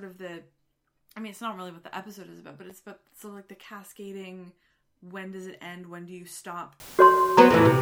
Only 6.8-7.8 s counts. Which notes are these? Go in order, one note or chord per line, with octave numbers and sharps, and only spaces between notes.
F#4 C#5 C6
F#3 B3 C5 A#5
F2 A2 E3
C3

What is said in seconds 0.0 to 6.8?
of the I mean, it's not really what the episode is about, but it's about so like the cascading. When does it end? When do you stop